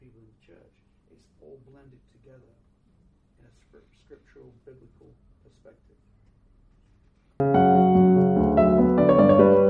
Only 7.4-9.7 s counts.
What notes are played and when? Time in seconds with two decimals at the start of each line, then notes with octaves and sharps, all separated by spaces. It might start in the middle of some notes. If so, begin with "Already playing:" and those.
Already playing: C#3
7.54 F#2 F#5
7.75 F#3
7.95 F#2
8.15 C#3
8.36 D2
8.57 F#3 E5
8.78 B3
8.98 D3 D5
9.09 C#5
9.19 G2 D5
9.29 C#5
9.39 G3 B4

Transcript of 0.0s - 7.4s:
people in the church. It's all blended together in a scrip- scriptural, biblical perspective.